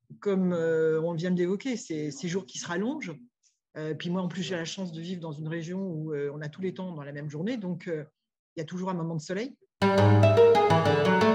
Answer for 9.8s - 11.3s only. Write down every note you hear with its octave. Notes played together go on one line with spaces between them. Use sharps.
G3
G#2
E5
A#4
G#4
E3
D3
F#3
A3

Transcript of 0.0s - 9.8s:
comme euh, on vient de l'évoquer, ces, ces jours qui se rallongent. Euh, puis moi, en plus, j'ai la chance de vivre dans une région où euh, on a tous les temps dans la même journée, donc euh, il y a toujours un moment de soleil